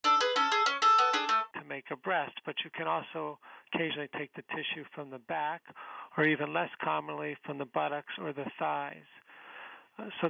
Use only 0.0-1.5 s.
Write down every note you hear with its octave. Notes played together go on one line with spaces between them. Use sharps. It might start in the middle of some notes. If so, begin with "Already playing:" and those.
D4 A4
G#4 B4
C#4 A4
G#4
C#4
G#4 A4
B3
D4 G#4
A3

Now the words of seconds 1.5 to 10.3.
to make a breast. But you can also occasionally take the tissue from the back, or even less commonly from the buttocks or the thighs. So